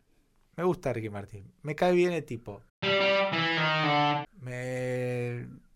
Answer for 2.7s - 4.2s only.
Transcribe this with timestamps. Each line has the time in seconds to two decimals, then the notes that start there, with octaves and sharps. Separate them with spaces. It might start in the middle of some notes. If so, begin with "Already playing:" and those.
2.83 G3
3.00 G3
3.33 E3
3.58 D#3
3.83 D3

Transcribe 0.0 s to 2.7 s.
Me gusta Ricky Martin. Me cae bien el tipo.